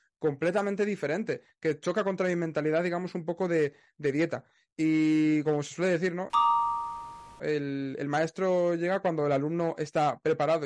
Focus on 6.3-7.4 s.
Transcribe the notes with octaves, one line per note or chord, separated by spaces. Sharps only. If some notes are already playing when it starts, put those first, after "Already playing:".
A#5 D6 D#6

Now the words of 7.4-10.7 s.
El, maestro llega cuando el alumno está preparado.